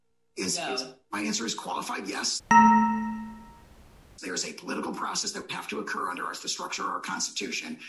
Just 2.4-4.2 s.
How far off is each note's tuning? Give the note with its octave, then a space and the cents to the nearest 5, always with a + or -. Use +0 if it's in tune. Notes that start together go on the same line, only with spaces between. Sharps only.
A3 -10 A#5 +0 E6 -5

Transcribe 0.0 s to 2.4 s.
Is, no. is, my answer is qualified yes.